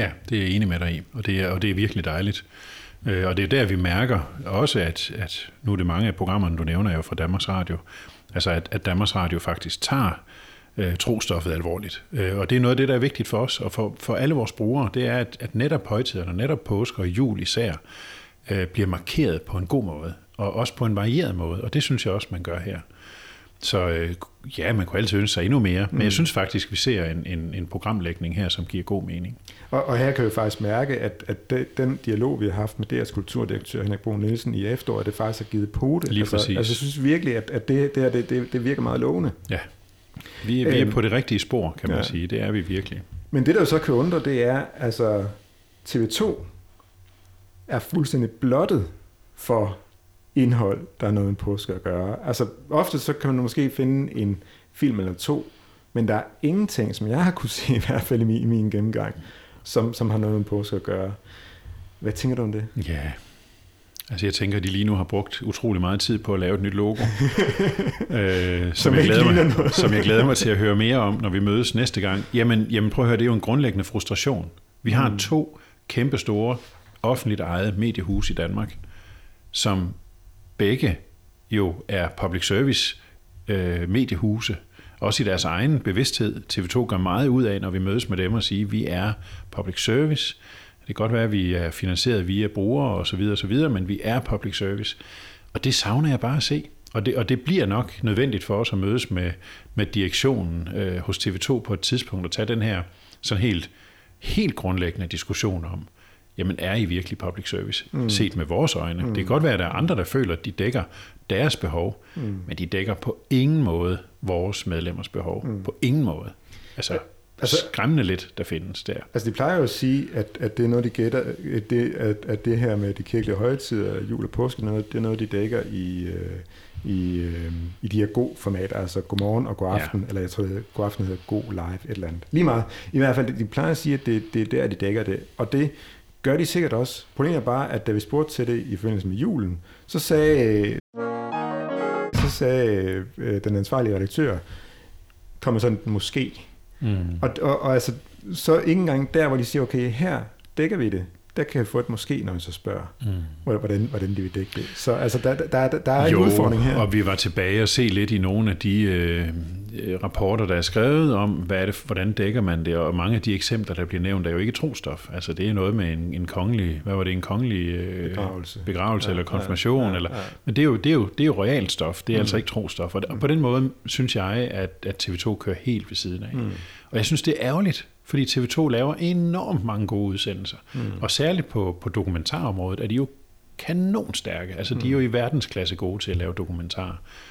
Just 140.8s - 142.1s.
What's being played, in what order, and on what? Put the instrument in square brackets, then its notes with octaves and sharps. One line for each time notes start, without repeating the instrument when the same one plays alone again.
[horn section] A#2 A#3 C#4
[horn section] D#3 A#3 D#4 [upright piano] G#5
[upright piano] F#5
C#5
D#5
[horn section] D#3 F#3 A#3 C#4 [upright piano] C#5
[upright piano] G#4
G#4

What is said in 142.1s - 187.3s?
så sagde øh, den ansvarlige redaktør, kommer sådan måske. Mm. Og, og, og altså, så ikke engang der, hvor de siger, okay, her dækker vi det, der kan jeg få et måske, når man så spørger, mm. hvordan, hvordan de vil dække det. Så altså, der, der, der, der er jo, en udfordring her. og vi var tilbage og se lidt i nogle af de øh, rapporter, der er skrevet om, hvad er det, hvordan dækker man det, og mange af de eksempler, der bliver nævnt, er jo ikke trostof. Altså det er noget med en, en kongelig, hvad var det, en kongelig øh, begravelse, begravelse ja, eller konfirmation, ja, ja, eller, men det er jo, det er jo, det er jo royalt stof, det er mm. altså ikke trostof. Og, og på den måde synes jeg, at, at TV2 kører helt ved siden af. Mm. Og jeg synes, det er ærgerligt, fordi TV2 laver enormt mange gode udsendelser. Mm. Og særligt på, på dokumentarområdet er de jo kanonstærke. Altså, mm. de er jo i verdensklasse gode til at lave dokumentarer.